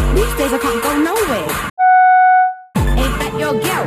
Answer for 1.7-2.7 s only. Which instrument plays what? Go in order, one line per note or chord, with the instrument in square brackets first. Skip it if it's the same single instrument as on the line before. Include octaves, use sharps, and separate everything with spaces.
[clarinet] F#5